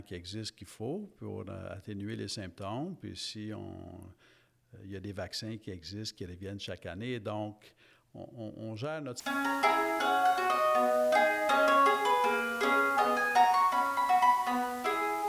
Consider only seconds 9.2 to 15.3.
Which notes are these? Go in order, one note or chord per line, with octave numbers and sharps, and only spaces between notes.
C#4
A#5
E4 G#4 A#5
C#4 F#5
F#5
F#4
D#5
B3
D#4 G#4
C#4 D#5
C#5
G#4
B4
A#3
C#4 G#4
B3 D#5
G#5
F#4 A#5
C#6
C#4 B5
B5
F#4
B5
B3 B5
E4 G#4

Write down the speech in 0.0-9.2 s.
qui existent qu'il faut pour euh, atténuer les symptômes. Puis si on, euh, il y a des vaccins qui existent, qui reviennent chaque année. Donc, on, gère notre